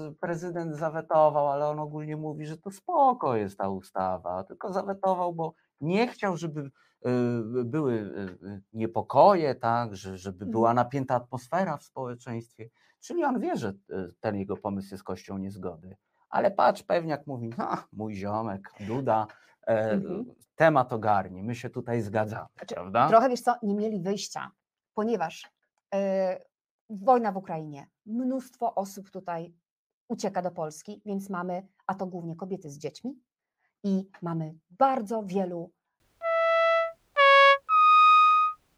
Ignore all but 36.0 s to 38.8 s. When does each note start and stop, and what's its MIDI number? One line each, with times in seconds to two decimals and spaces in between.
36.24 36.88 76
37.18 37.52 73
37.72 38.50 87